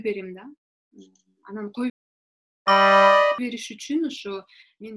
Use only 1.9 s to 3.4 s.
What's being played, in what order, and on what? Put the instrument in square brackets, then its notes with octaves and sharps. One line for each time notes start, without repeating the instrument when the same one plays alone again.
[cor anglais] G3 [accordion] D5 B5 [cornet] D#5 [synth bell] D6